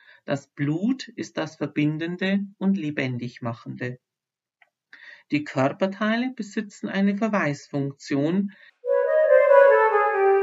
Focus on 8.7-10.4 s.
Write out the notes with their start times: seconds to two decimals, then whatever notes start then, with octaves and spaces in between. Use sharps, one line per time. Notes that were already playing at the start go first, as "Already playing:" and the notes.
8.84 B4 C#5
9.05 C#5 D#5
9.27 C5 D5
9.39 D5
9.47 B4 C#5
9.68 A4
9.89 G#4
10.10 G4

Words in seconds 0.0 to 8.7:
Das Blut ist das Verbindende und lebendig machende. Die Körperteile besitzen eine Verweisfunktion,